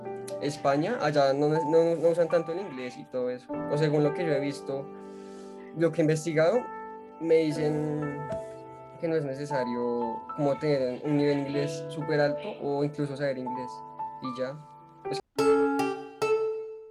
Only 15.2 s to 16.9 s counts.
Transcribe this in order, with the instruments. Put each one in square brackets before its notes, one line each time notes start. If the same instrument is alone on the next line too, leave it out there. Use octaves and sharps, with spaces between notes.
[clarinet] C#4 [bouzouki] A4
[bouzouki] G4
A4